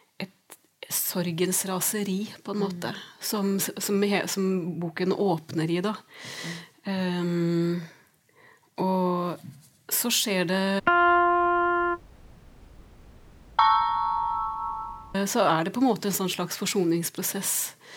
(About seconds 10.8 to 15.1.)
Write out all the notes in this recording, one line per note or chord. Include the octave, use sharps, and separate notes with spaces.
F4
A5 A#5 C#6 E6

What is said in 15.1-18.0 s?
Så er det på en måte en sånn slags forsoningsprosess